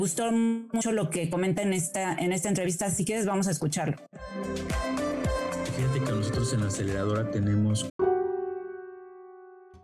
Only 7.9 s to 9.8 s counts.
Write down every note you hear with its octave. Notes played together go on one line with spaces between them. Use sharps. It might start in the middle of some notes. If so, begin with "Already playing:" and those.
F#4 G4 F#5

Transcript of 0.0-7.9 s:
gustó mucho lo que comenta en esta, en esta entrevista. Si quieres, vamos a escucharlo. Fíjate que nosotros en la aceleradora tenemos